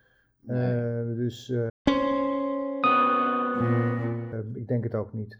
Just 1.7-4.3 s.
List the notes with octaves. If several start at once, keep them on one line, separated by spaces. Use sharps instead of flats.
C#4 C5
B3 C4 F#4 D#6
A#2